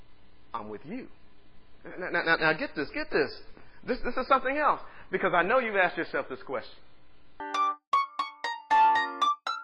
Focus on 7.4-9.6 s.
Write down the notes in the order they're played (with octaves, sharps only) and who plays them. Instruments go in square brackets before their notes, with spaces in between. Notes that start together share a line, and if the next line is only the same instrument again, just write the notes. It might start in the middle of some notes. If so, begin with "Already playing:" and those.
Already playing: [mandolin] D4 G4
D6
C#6
C#6
A#5
A#3 C#4 F4 A5
A#5
D6
E6